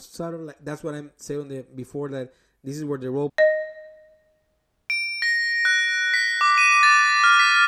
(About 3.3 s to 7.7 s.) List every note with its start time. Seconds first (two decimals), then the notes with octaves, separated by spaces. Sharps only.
3.38 D#5
4.90 D7
5.22 A#6
5.65 F#6
6.14 B6
6.41 D6
6.58 D#7
6.83 A6
7.24 F6
7.40 B6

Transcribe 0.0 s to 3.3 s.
Sort of like that's what I'm saying the, before that this is where the role